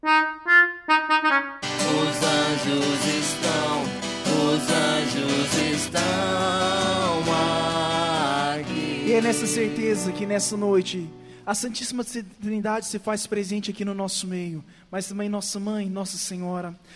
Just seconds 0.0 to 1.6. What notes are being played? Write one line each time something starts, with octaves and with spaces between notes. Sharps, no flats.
D#4
F4
D#4
D#4
D#4
C#4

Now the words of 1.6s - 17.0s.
os anjos estão, os anjos estão aqui. E é nessa certeza que nessa noite a Santíssima Trindade se faz presente aqui no nosso meio, mas também nossa mãe, Nossa Senhora.